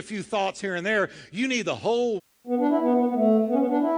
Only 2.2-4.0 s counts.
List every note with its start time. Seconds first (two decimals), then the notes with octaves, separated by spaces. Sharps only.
2.47 B3
2.59 D4
2.70 E4
2.81 B3
2.97 B3
3.09 B3
3.14 A3
3.47 B3
3.53 C#4
3.58 B3
3.69 D4
3.80 E4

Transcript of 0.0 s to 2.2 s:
a few thoughts here and there. You need the whole